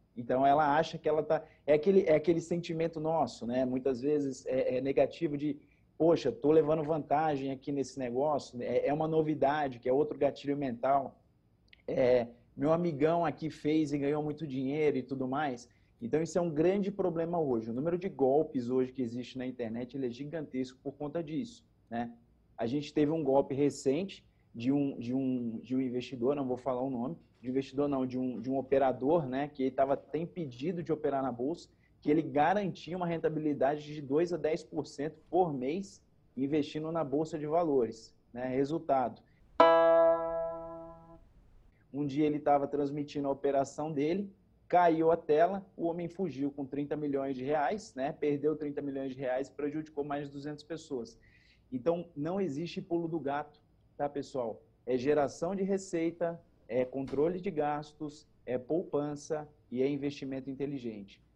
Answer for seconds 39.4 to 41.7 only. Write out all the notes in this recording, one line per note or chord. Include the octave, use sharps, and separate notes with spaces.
E3 E4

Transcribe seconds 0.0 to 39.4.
Então ela acha que ela tá é aquele é aquele sentimento nosso, né? Muitas vezes é, é negativo de poxa, tô levando vantagem aqui nesse negócio, é, é uma novidade, que é outro gatilho mental. É, meu amigão aqui fez e ganhou muito dinheiro e tudo mais. Então isso é um grande problema hoje. O número de golpes hoje que existe na internet é gigantesco por conta disso, né? A gente teve um golpe recente de um, de um, de um investidor, não vou falar o nome, de investidor não, de um, de um operador, né, que estava até impedido de operar na bolsa, que ele garantia uma rentabilidade de 2 a 10% por mês investindo na bolsa de valores. Né? Resultado,